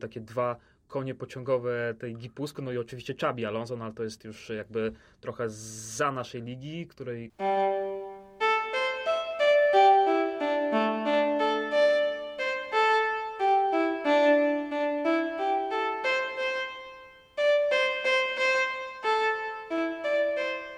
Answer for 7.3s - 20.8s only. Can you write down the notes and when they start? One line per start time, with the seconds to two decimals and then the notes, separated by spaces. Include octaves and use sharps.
7.40 G3
8.41 A4
8.74 C5
9.06 E5
9.40 D5
9.73 G4
10.07 E4
10.40 D4
10.72 A3
11.06 D4
11.39 A4
11.72 D5
12.39 C5
12.73 A4
13.39 G4
13.73 E4
14.05 D4
14.71 D4
15.05 E4
15.39 G4
15.71 A4
16.04 C5
16.38 C5
17.38 D5
17.71 C5
18.05 C5
18.37 C5
19.04 A4
19.71 E4
20.04 D5
20.37 C5